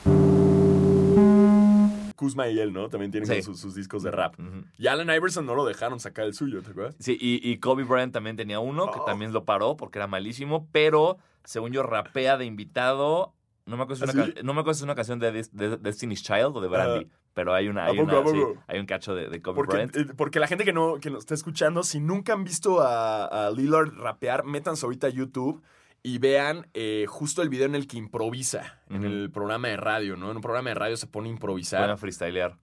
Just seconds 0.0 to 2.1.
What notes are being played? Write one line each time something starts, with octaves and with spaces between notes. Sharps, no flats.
F#2 D3 G4
G#3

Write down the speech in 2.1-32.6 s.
Kuzma y él, ¿no? También tienen Sí. sus, sus discos de rap. Ujú. Y Allen Iverson no lo dejaron sacar el suyo, ¿te acuerdas? Sí, y, y Kobe Bryant también tenía uno que Oh. también lo paró porque era malísimo, pero según yo rapea de invitado. No me acuerdo si es ¿Ah, una, no me acuerdo si es una canción de, Destiny's Child o de Brandy, pero hay una, ¿A hay, una a sí, hay un cacho de, de Kobe Porque, Bryant. eh, porque la gente que no que nos está escuchando, si nunca han visto a, a Lillard rapear, métanse ahorita a YouTube y vean eh, justo el video en el que improvisa en el programa de radio, ¿no? En un programa de radio se pone a improvisar Buena freestylear.